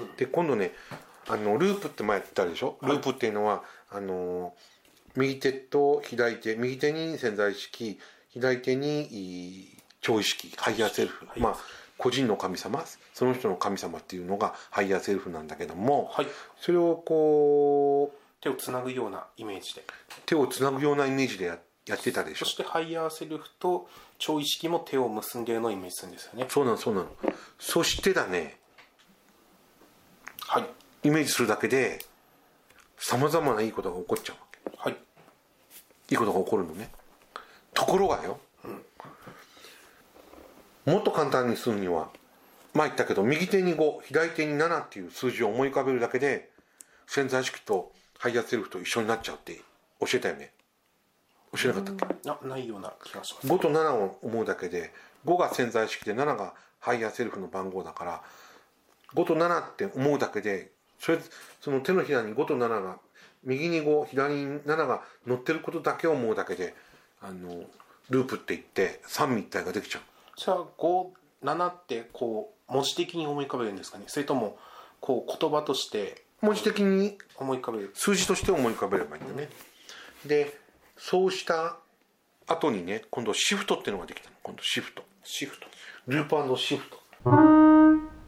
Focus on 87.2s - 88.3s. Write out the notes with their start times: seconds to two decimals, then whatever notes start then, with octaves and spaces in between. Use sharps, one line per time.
87.26 B2
87.31 D4
87.37 D#4